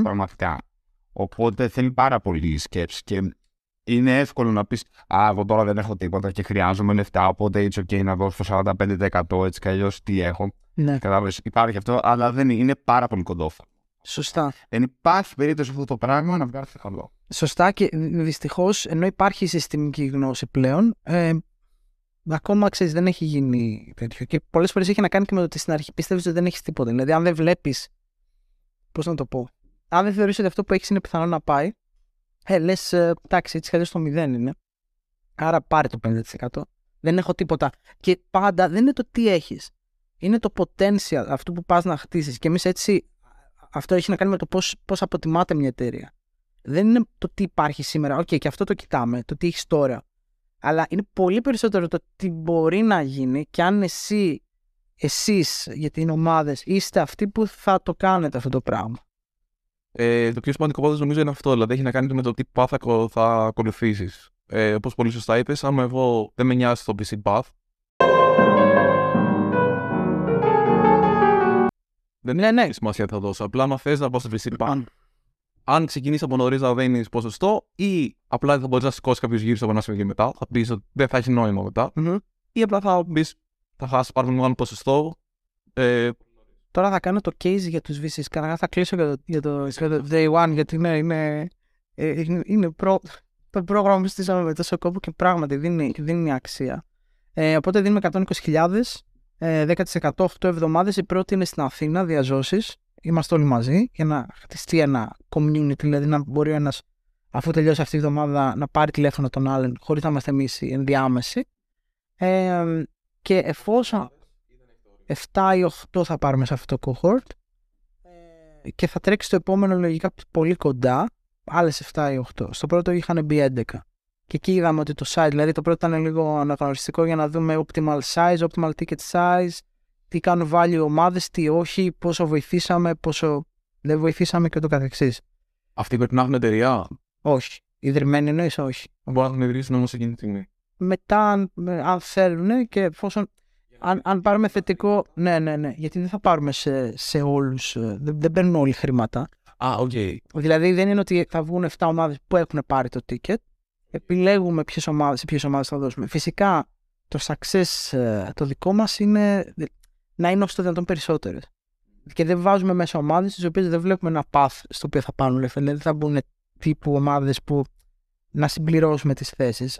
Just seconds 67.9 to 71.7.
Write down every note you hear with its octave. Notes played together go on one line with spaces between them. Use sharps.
G#1 C5
C5
G#2 D#3 G3 C5
C#5
G#1 C5
G#2 D#3 G3
F1 B4
D#2 D#3 F#3
F1 A#4
G#4
A4
D#2 D#3 F#3 G#4
A4
A#1 G#4
G4
A#2 G3 F#4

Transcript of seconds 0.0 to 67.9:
Πραγματικά. Οπότε θέλει πάρα πολύ σκέψη και είναι εύκολο να πεις Α, εγώ τώρα δεν έχω τίποτα και χρειάζομαι λεφτά. Οπότε it's okay να δώσω το 45% έτσι κι αλλιώς τι έχω. Ναι. Κατάλαβες, υπάρχει αυτό, αλλά δεν είναι, είναι πάρα πολύ κοντόφα. Σωστά. Δεν υπάρχει περίπτωση αυτό το πράγμα να βγάλει καλό. Σωστά και δυστυχώς ενώ υπάρχει συστημική γνώση πλέον, ε, ακόμα ξέρεις, δεν έχει γίνει τέτοιο. Και πολλές φορές έχει να κάνει και με το ότι στην αρχή πιστεύει ότι δεν έχεις τίποτα. Δηλαδή, αν δεν βλέπεις. Πώς να το πω. Αν δεν θεωρείς ότι αυτό που έχεις είναι πιθανό να πάει, ε, λες, εντάξει, έτσι κι το 0 είναι. Άρα πάρε το 50%. Δεν έχω τίποτα. Και πάντα δεν είναι το τι έχεις. Είναι το potential, αυτό που πας να χτίσεις. Και εμείς έτσι. Αυτό έχει να κάνει με το πώς αποτιμάται μια εταιρεία δεν είναι το τι υπάρχει σήμερα. Οκ, και αυτό το κοιτάμε, το τι έχεις τώρα. Αλλά είναι πολύ περισσότερο το τι μπορεί να γίνει και αν εσύ, εσείς, γιατί είναι ομάδες, είστε αυτοί που θα το κάνετε αυτό το πράγμα. Ε, το πιο σημαντικό πάντως νομίζω είναι αυτό. Δηλαδή έχει να κάνει με το τι path θα, ακολου- θα ακολουθήσεις. Ε, Όπως πολύ σωστά είπες, άμα εγώ δεν με νοιάζει το VC path,